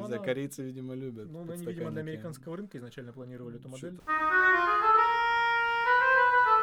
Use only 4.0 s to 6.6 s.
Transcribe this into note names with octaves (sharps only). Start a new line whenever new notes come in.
D#4
D#4
F#4
F#4
F4
G#4
A4
A4
A#4
B4
C5
B4
B4
A4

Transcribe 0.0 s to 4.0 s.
Ну, она- корейцы, видимо, любят Ну, они, видимо, для американского рынка изначально планировали эту модель.